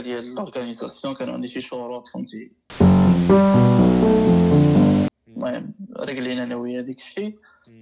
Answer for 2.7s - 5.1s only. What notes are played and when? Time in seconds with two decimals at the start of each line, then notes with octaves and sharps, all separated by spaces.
2.80 F#1
3.05 F2
3.29 G3
3.54 B2
3.78 B1
4.02 A3
4.27 F2
4.51 D3
4.75 G1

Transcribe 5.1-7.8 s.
المهم رگلينا أنا ويا ديك الشيء